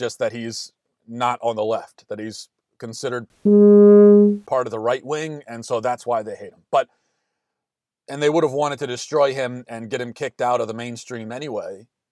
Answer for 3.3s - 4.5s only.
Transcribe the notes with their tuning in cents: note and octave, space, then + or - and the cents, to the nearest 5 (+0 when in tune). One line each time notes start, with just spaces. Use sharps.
G#3 -15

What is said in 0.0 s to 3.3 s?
just that he's not on the left. That he's considered